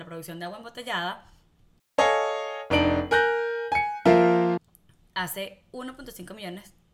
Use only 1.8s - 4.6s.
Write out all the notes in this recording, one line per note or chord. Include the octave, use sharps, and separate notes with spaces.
A4 C#5 D#5 F5 G#5
F1 D4 D#4 D7 F#7
A#4 G#5 F#6 G6 A#6
G#5 C#7
F3 A#3 F4 A#4 E5